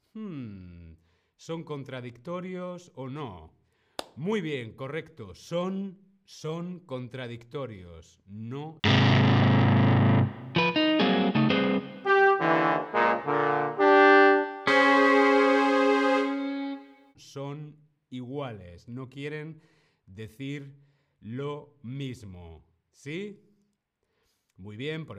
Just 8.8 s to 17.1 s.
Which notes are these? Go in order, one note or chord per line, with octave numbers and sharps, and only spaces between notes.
G#2 C3
F3 B4
D#4
F#3 G3 A#3 C4 G#4
C#3 A3 D#4
G3 C4 G#4 B4 C5
G4
D#2 D3 E3
C#2 A#2 G#3 A#3
A#2 D3
D4 G4
C#4 G#4 C5